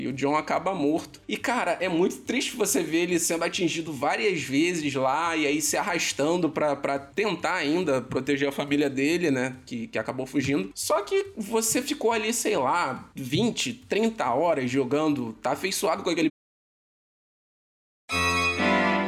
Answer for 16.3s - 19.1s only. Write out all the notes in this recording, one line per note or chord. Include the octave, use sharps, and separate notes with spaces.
F2 C#6 D#6 E6
F3 G3 B3 D4 E4 F4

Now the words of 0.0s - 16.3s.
E o John acaba morto. E, cara, é muito triste você ver ele sendo atingido várias vezes lá e aí se arrastando para tentar ainda proteger a família dele, né? Que, que acabou fugindo. Só que você ficou ali, sei lá, 20, 30 horas jogando tá afeiçoado com aquele